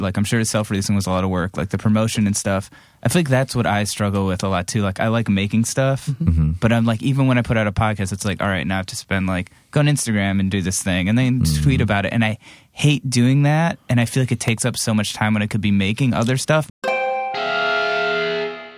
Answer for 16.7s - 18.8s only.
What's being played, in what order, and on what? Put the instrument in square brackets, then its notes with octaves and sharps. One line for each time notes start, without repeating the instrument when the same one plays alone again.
[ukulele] C5 G5
[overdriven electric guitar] G#4 E5 [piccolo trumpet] F5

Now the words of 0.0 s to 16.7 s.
Like I'm sure self releasing was a lot of work, like the promotion and stuff. I feel like that's what I struggle with a lot too. Like I like making stuff, mm-hmm. Mm-hmm. but I'm like even when I put out a podcast, it's like all right, now I have to spend like go on Instagram and do this thing and then tweet mm. about it. And I hate doing that, and I feel like it takes up so much time when I could be making other stuff.